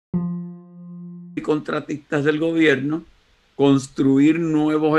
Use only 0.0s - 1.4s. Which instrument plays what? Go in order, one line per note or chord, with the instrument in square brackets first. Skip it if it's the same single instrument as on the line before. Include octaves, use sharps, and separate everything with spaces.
[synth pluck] F3